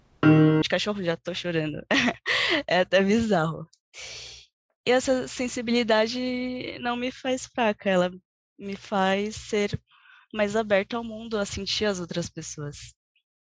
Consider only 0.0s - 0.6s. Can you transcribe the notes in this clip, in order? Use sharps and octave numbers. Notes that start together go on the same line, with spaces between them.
D#3